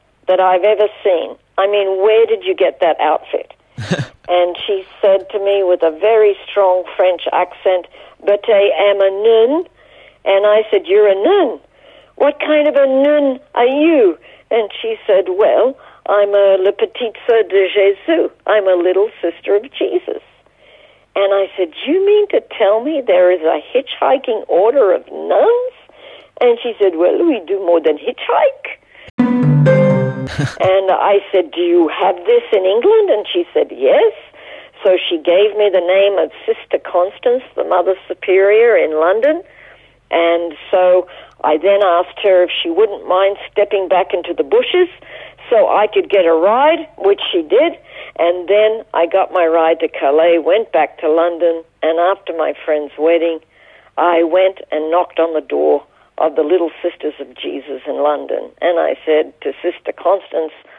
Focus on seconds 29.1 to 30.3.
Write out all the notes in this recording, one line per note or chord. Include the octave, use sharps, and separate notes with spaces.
B3
D3
G3 C5
C3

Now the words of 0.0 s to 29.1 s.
that I've ever seen. I mean, where did you get that outfit? and she said to me with a very strong French accent, But I am a nun. And I said, You're a nun. What kind of a nun are you? And she said, Well, I'm a Le Petite Sœur de Jésus. I'm a little sister of Jesus. And I said, Do You mean to tell me there is a hitchhiking order of nuns? And she said, Well, we do more than hitchhike.